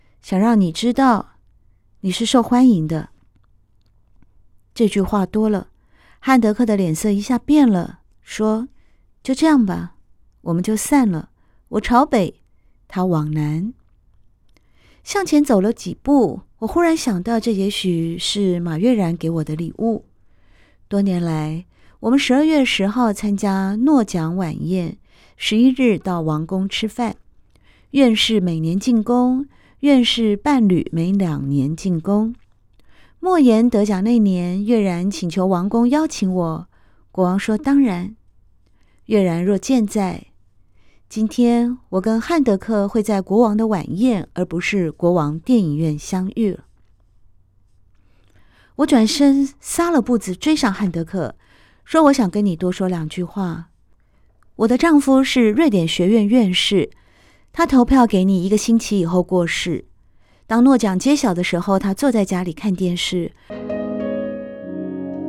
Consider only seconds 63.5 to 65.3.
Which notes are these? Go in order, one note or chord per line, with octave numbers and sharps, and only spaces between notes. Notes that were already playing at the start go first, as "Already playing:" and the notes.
Already playing: G#1 G#2 G#3 B3 D#5
D#5
C#5
F#2 C#3 F#3 D#4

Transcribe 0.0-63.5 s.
想让你知道，你是受欢迎的。这句话多了，汉德克的脸色一下变了，说：“就这样吧，我们就散了。”我朝北，他往南。向前走了几步，我忽然想到，这也许是马悦然给我的礼物。多年来，我们十二月十号参加诺奖晚宴，十一日到王宫吃饭。院士每年进宫。院士伴侣每两年进宫。莫言得奖那年，月然请求王公邀请我，国王说当然。月然若健在，今天我跟汉德克会在国王的晚宴，而不是国王电影院相遇。我转身撒了步子追上汉德克，说：“我想跟你多说两句话。我的丈夫是瑞典学院院士。”他投票给你一个星期以后过世。当诺奖揭晓的时候，他坐在家里看电视，